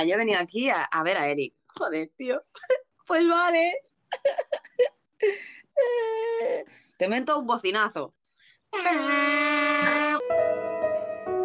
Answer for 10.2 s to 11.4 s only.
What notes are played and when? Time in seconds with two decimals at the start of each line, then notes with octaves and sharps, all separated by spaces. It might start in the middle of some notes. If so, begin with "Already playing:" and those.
Already playing: B4
10.30 E5
10.38 D#5
10.82 D#5
11.26 F#4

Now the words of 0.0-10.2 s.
Yo he venido aquí a, a ver a Eric. Joder, tío. Pues vale. Te mento un bocinazo.